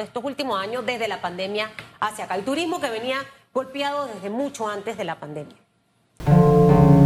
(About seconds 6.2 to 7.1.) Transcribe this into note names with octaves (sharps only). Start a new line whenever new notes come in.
D3 F3
C#2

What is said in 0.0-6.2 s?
de estos últimos años desde la pandemia hacia acá. El turismo que venía golpeado desde mucho antes de la pandemia.